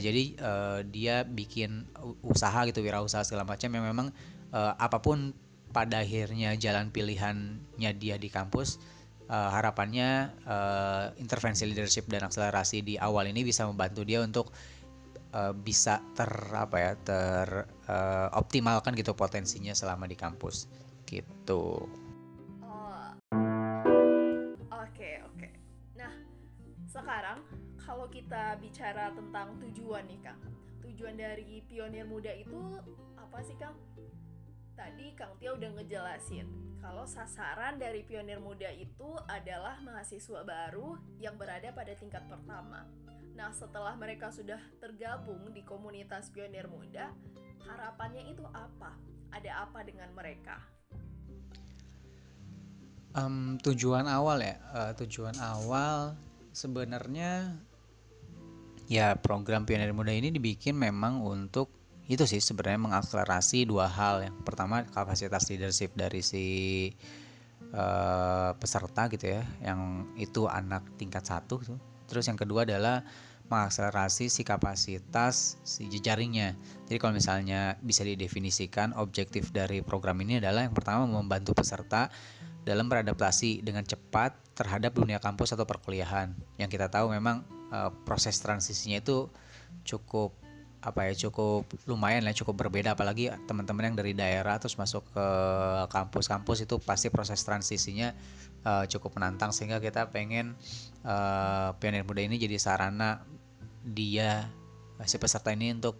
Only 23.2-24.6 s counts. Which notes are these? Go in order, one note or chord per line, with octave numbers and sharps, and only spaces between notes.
A2
B3 E4 G4 B4 D5